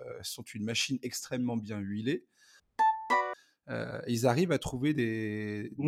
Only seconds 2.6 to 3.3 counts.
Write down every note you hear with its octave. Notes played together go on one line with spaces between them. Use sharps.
A5
F#4 B4 D5 B5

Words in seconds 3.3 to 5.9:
Euh, ils arrivent à trouver des,